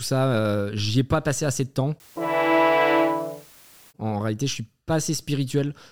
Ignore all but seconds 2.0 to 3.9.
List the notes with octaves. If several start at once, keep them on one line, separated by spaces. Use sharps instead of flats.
D3 E3 E4